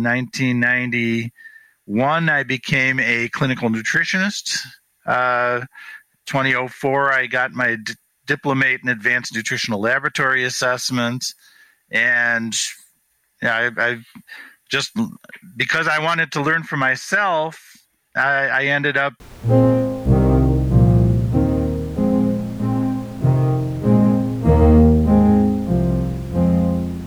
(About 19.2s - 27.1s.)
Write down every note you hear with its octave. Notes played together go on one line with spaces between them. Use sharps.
A#2 G#3 C4
C2 C3 D#3
C2 A#2 F3
D#2 D#3 C4
A#2 F3 G#3 C4
A#2 G#3 C4
F2 C3 D#3
A#2 G#3 C4
D#2 D#3 A#3
G#2 G#3 C4
C2 C3 F3
F2 F3 G#3 C4